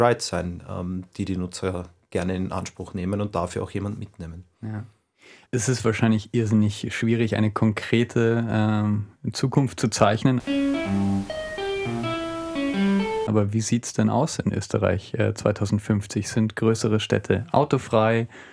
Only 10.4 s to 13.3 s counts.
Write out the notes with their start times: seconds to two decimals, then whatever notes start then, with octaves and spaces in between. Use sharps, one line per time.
10.47 C#4
10.74 E4
10.85 G2
11.30 D#5
11.58 G4
11.85 A#2
12.03 E4
12.55 C#4
12.74 G3
13.00 A4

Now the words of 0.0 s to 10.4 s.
Ride sein, ähm, die die Nutzer gerne in Anspruch nehmen und dafür auch jemand mitnehmen. Ja ist es wahrscheinlich irrsinnig schwierig, eine konkrete ähm, Zukunft zu zeichnen.